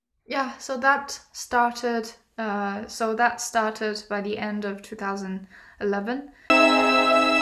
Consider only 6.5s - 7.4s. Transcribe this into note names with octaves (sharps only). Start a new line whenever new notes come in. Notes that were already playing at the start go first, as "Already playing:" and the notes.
Already playing: C4 D#4 G#4 E5 E6
E5 E6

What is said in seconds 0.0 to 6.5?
Yeah so that started uh, so that started by the end of 2011,